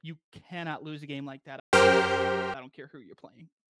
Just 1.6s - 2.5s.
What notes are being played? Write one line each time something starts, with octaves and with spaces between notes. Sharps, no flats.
F#2 G4 A#4 C5 G5 F6